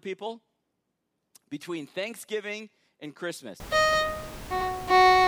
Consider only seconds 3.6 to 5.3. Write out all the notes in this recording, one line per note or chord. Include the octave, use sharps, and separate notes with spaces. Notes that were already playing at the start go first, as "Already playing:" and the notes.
D#5
F#4
F#4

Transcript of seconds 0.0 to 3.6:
people? Between Thanksgiving and Christmas.